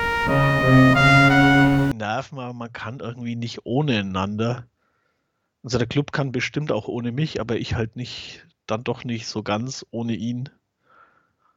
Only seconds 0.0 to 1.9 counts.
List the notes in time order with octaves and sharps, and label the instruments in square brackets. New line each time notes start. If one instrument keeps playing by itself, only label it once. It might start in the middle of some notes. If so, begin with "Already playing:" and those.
Already playing: [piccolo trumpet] A#4
[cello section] C#3 [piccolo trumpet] D#5
[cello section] C3
[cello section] C#3 [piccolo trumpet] F5
[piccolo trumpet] F#5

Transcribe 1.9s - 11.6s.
Nerven, aber man kann irgendwie nicht ohne einander. Also der Club kann bestimmt auch ohne mich, aber ich halt nicht dann doch nicht so ganz ohne ihn.